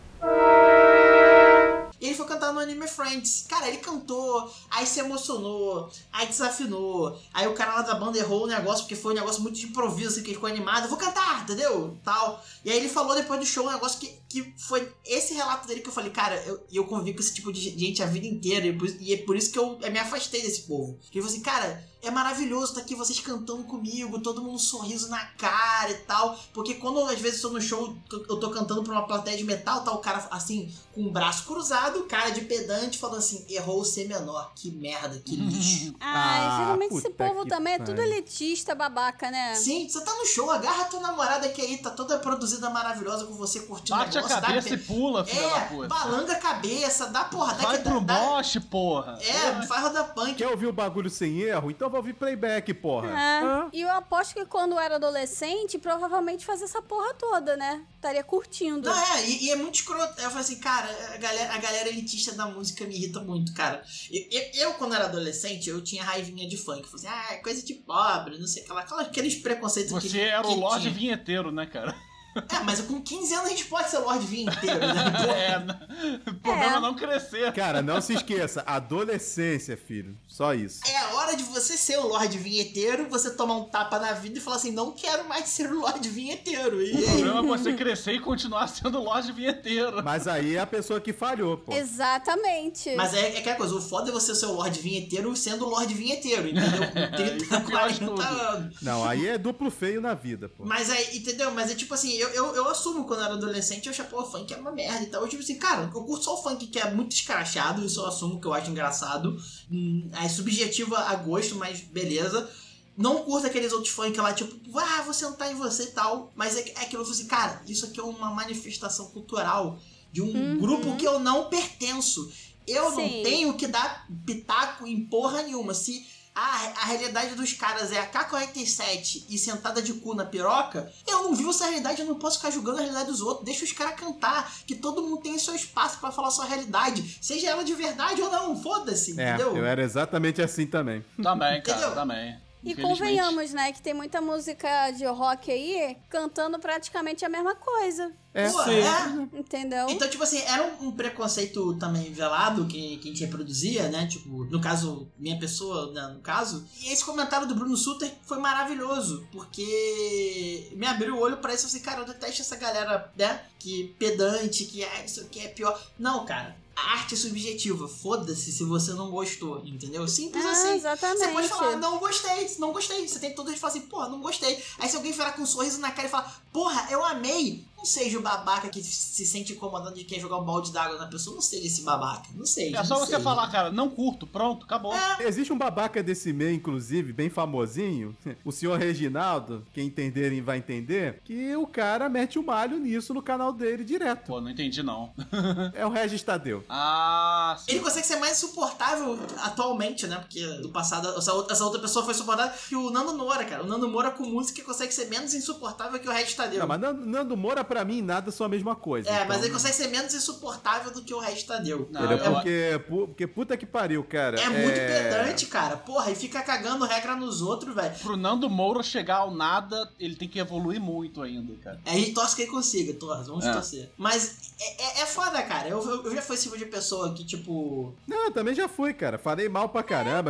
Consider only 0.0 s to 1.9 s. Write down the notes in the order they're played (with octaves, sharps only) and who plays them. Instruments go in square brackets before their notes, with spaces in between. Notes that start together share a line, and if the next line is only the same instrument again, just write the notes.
[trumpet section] D#4 E4 G4 A#4 E5